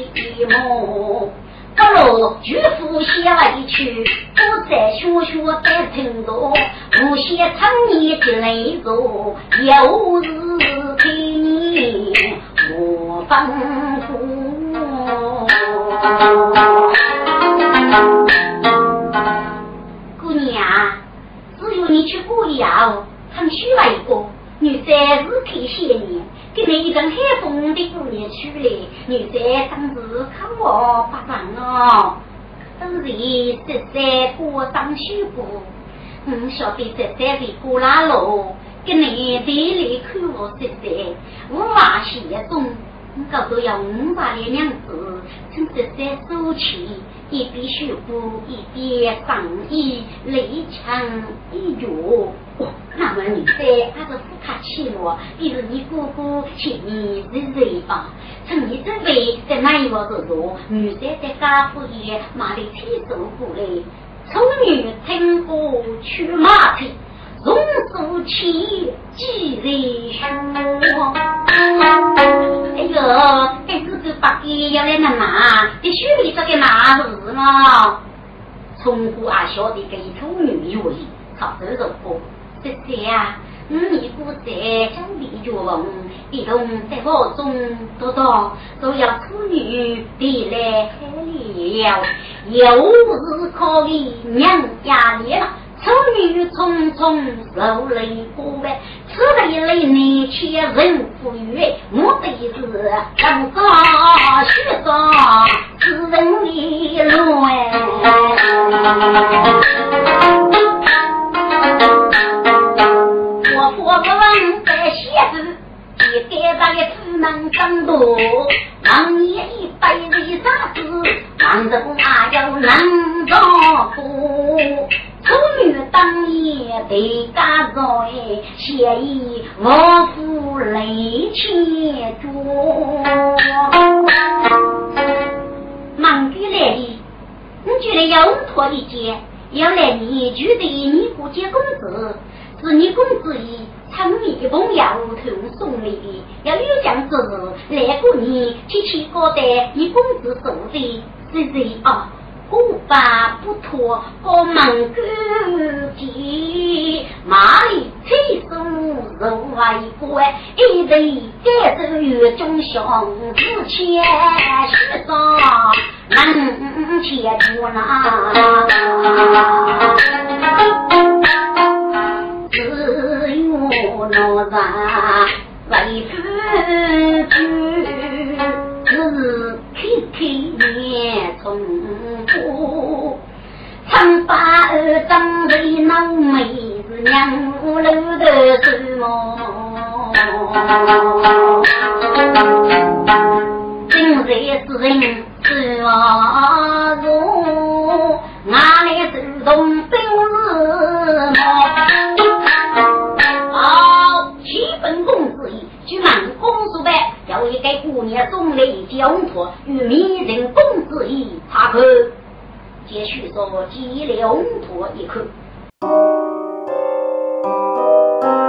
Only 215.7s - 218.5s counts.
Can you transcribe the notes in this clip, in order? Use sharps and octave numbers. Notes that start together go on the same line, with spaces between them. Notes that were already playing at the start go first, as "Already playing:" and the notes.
G3 D#4 F#4
C5 C#5 F5 A5
G3
B3 D#5
C4 G#5 A#5